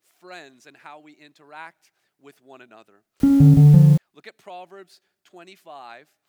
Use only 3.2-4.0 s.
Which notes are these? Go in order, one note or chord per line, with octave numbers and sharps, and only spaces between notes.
C#4
D3
D3
F3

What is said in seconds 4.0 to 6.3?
Look at Proverbs 25